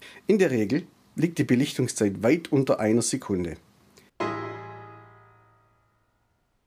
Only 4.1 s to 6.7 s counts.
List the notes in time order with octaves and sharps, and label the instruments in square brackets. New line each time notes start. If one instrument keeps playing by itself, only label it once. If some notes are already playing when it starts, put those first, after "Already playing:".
[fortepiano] A1 G3 E4 G#4 D#5 C6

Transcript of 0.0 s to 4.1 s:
In der Regel liegt die Belichtungszeit weit unter einer Sekunde.